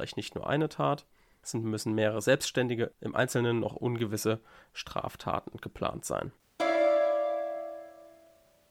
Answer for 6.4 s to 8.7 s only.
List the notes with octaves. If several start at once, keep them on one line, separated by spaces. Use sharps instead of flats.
E4 C#5 D5 E5 F5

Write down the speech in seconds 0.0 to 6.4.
reicht nicht nur eine Tat. Es müssen mehrere Selbstständige, im Einzelnen noch ungewisse Straftaten geplant sein.